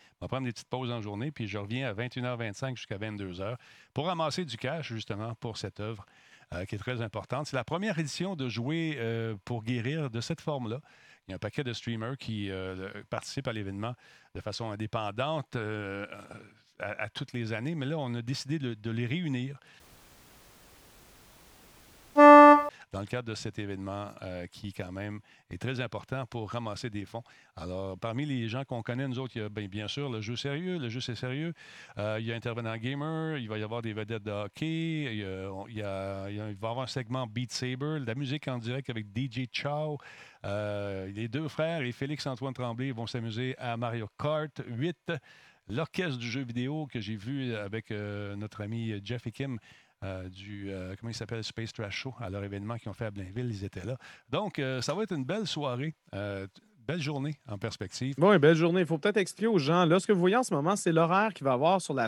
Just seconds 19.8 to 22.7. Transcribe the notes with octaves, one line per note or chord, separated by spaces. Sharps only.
D4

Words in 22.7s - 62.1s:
dans le cadre de cet événement euh, qui, quand même, est très important pour ramasser des fonds. Alors, parmi les gens qu'on connaît, nous autres, il y a bien, bien, sûr le jeu sérieux, le jeu c'est sérieux. Euh, il y a Intervenant Gamer, il va y avoir des vedettes de hockey, il, y a, il, va y avoir un segment Beat Saber, la musique en direct avec DJ Chow. Euh, les deux frères et Félix-Antoine Tremblay vont s'amuser à Mario Kart 8 l'orchestre du jeu vidéo que j'ai vu avec euh, notre ami Jeff et Kim. Euh, du, euh, comment il s'appelle, Space Trash Show, à leur événement qu'ils ont fait à Blainville, ils étaient là. Donc, ça va être une belle soirée belle journée en perspective. Oui, belle journée. Il faut peut-être expliquer aux gens. Là, ce que vous voyez en ce moment, c'est l'horaire qu'il va avoir sur la